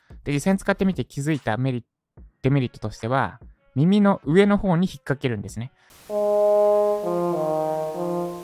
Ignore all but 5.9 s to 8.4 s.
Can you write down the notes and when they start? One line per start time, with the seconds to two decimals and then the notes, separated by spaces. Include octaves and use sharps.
6.11 G#3
7.04 F3
7.34 D#3
7.95 F3